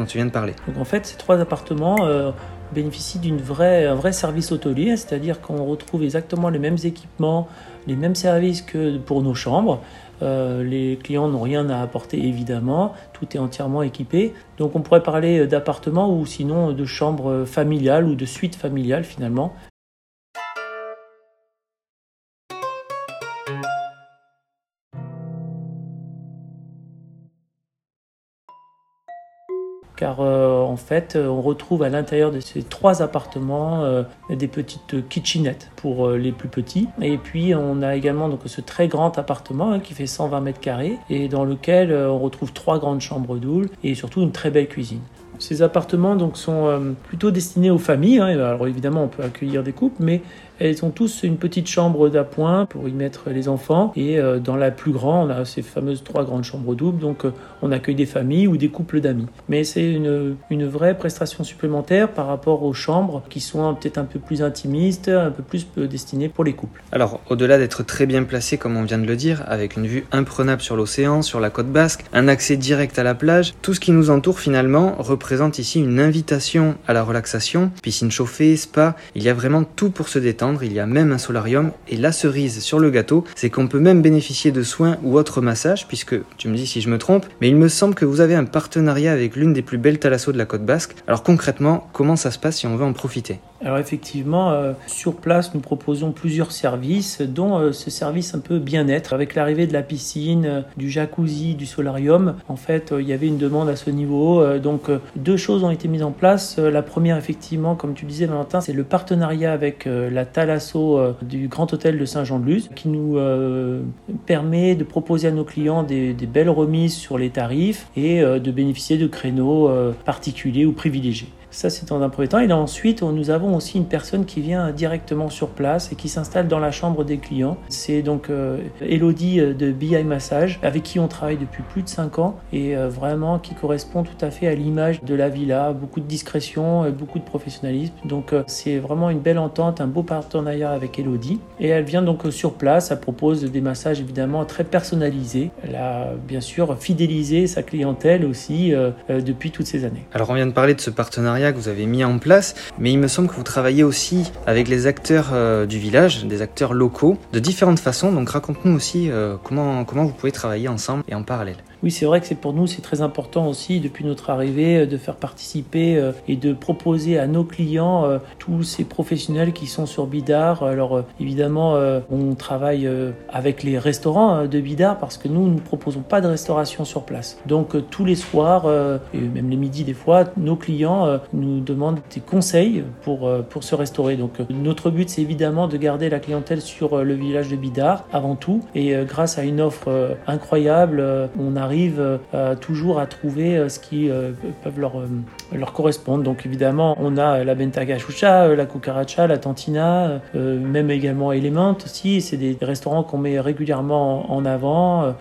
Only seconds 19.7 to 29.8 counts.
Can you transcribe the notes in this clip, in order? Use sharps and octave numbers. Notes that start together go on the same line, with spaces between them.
F5 A5 B5 E6
A3 D5 F6
F#4
C5
C#5
E5
A#4
C#3
F5
C3 E3 A#3
B5
F5
F#4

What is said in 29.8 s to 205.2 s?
car euh, en fait on retrouve à l'intérieur de ces trois appartements euh, des petites kitchenettes pour euh, les plus petits et puis on a également donc ce très grand appartement hein, qui fait 120 mètres carrés et dans lequel on retrouve trois grandes chambres doubles et surtout une très belle cuisine. Ces appartements donc sont plutôt destinés aux familles. Hein, alors évidemment, on peut accueillir des couples, mais elles ont tous une petite chambre d'appoint pour y mettre les enfants. Et euh, dans la plus grande, on a ces fameuses trois grandes chambres doubles. Donc euh, on accueille des familles ou des couples d'amis. Mais c'est une, une vraie prestation supplémentaire par rapport aux chambres qui sont peut-être un peu plus intimistes, un peu plus euh, destinées pour les couples. Alors au-delà d'être très bien placé, comme on vient de le dire, avec une vue imprenable sur l'océan, sur la côte basque, un accès direct à la plage, tout ce qui nous entoure finalement représente ici une invitation à la relaxation. Piscine chauffée, spa, il y a vraiment tout pour se détendre il y a même un solarium et la cerise sur le gâteau, c'est qu'on peut même bénéficier de soins ou autres massages, puisque tu me dis si je me trompe, mais il me semble que vous avez un partenariat avec l'une des plus belles thalassos de la côte basque. Alors concrètement, comment ça se passe si on veut en profiter? Alors effectivement, euh, sur place, nous proposons plusieurs services, dont euh, ce service un peu bien-être. Avec l'arrivée de la piscine, euh, du jacuzzi, du solarium, en fait, il y avait une demande à ce niveau. donc deux choses ont été mises en place. la première, effectivement, comme tu disais Valentin, c'est le partenariat avec la Thalasso du Grand Hôtel de Saint-Jean-de-Luz, qui nous permet de proposer à nos clients des, des, belles remises sur les tarifs et de bénéficier de créneaux particuliers ou privilégiés. Ça, c'est dans un premier temps. Et ensuite, nous avons aussi une personne qui vient directement sur place et qui s'installe dans la chambre des clients. C'est donc euh, Elodie euh, de BI Massage, avec qui on travaille depuis plus de 5 ans et euh, vraiment qui correspond tout à fait à l'image de la villa. Beaucoup de discrétion, beaucoup de professionnalisme. Donc, c'est vraiment une belle entente, un beau partenariat avec Elodie. Et elle vient donc sur place. Elle propose des massages évidemment très personnalisés. Elle a bien sûr fidélisé sa clientèle aussi depuis toutes ces années. Alors, on vient de parler de ce partenariat que vous avez mis en place, mais il me semble que vous travaillez aussi avec les acteurs euh, du village, des acteurs locaux, de différentes façons. Donc raconte-nous aussi euh, comment, comment vous pouvez travailler ensemble et en parallèle. Oui, c'est vrai que c'est pour nous, c'est très important aussi depuis notre arrivée euh, de faire participer euh, et de proposer à nos clients euh, tous ces professionnels qui sont sur Bidar. Alors évidemment, on travaille avec les restaurants de Bidar parce que nous, nous ne proposons pas de restauration sur place. Donc tous les soirs et même les midis des fois, nos clients nous demandent des conseils pour, pour se restaurer. Donc notre but, c'est évidemment de garder la clientèle sur le village de Bidar avant tout. Et grâce à une offre incroyable, on a arrive toujours à trouver ce qui peuvent leur, leur correspondre. Donc évidemment, on a la Bentaga la Cucaracha, la Tantina, même également Element aussi. C'est des restaurants qu'on met régulièrement en avant.